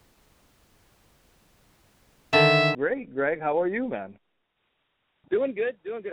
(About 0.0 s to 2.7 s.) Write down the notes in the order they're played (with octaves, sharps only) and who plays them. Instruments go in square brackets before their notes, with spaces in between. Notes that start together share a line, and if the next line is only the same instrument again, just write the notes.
[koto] D3 D#3 [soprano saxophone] E5